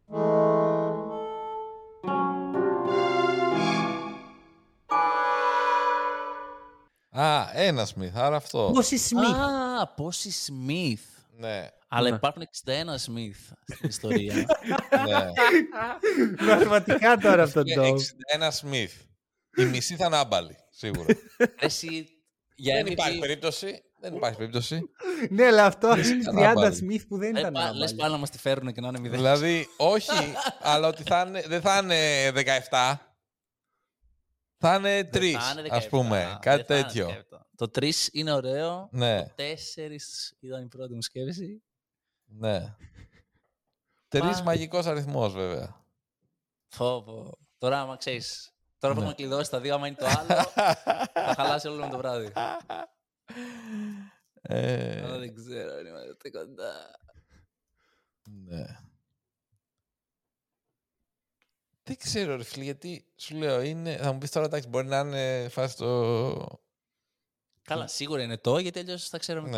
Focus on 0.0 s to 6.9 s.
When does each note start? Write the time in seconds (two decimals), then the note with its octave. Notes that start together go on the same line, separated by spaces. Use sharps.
0.10 E3 G#3 A3
1.08 A4
2.03 F#3 C#4
2.54 C3 D4 F4 F#4
2.85 C3 F5
3.51 E3 G#3 G#5 C#6 D6
4.91 D4 A4 B4 C#5 G#5 D6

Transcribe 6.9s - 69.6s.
Α, ένα Smith, άρα αυτό. Πόσοι Smith. Α, πόσοι Smith. Ναι, Αλλά Ναι. υπάρχουν 61 Smith στην ιστορία. ναι. Πραγματικά τώρα αυτό Και το. 61 Smith. Η μισή θα είναι άμπαλη, σίγουρα. Εσύ, για δεν MVP, υπάρχει περίπτωση. Δεν υπάρχει περίπτωση. Ναι, αλλά αυτό είναι καλά 30 πάλι. Smith που δεν λες ήταν. πα- λες άμπαλοι. πάλι να μας τη φέρουν και να είναι μηδέν. δηλαδή, όχι, αλλά ότι θα είναι, δεν θα είναι 17. Θα είναι Δεν 3, θα είναι ας 17, πούμε. Κάτι δεν θα είναι τέτοιο. 17. Το 3 είναι ωραίο. Ναι, Το 4 ήταν η πρώτη μου σκέψη. ναι. Τρεις μαγικός αριθμός, βέβαια. Φόβο. Τώρα, άμα ξέρεις, τώρα που Ναι. έχουμε κλειδώσει τα δύο, άμα είναι το άλλο, θα χαλάσει όλο με το βράδυ. Ε, Αλλά δεν ξέρω, είμαστε κοντά. ναι. Δεν ξέρω, ρε φίλε, γιατί σου λέω, είναι, θα μου πεις τώρα, εντάξει, μπορεί να είναι φάση το... Καλά, σίγουρα είναι το, γιατί αλλιώς θα ξέραμε Ναι.